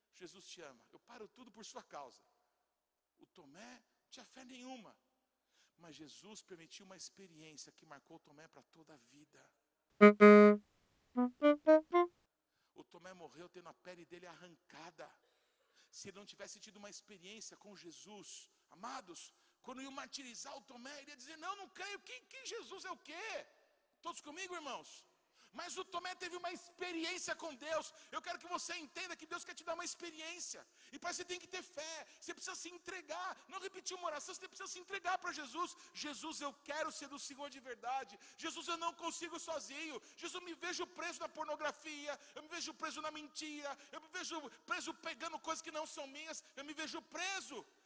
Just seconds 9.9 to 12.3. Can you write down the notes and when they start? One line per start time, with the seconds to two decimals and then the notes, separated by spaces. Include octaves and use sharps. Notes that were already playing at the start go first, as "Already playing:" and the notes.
10.02 G#3
10.21 G#3
11.17 B3
11.43 D4
11.68 D#4
11.94 F4